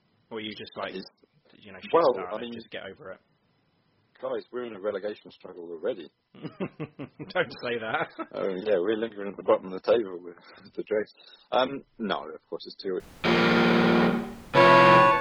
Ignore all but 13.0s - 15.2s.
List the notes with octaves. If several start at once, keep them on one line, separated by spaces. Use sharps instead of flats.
F3 G3 A#3
C3 F3 E4 B4 C#5 A5